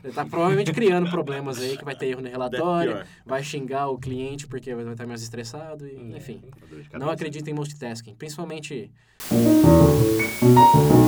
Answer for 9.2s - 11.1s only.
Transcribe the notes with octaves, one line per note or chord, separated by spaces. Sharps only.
A#1
D#4
E2
D2
A2
C#7
B2
A#5
D2
B1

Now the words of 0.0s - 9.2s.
ele tá provavelmente criando problemas aí, que vai ter erro no relatório, vai xingar o cliente porque vai estar mais estressado, e, É. enfim. De Não cabeça. acredita em multitasking, principalmente